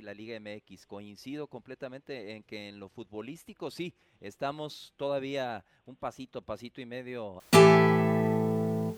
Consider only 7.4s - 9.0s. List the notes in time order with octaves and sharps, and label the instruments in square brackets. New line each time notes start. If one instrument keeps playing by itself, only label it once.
[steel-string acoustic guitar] A2 E3 G4 A4 E5 G#5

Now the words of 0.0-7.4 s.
la Liga MX. Coincido completamente en que en lo futbolístico sí, estamos todavía un pasito, pasito y medio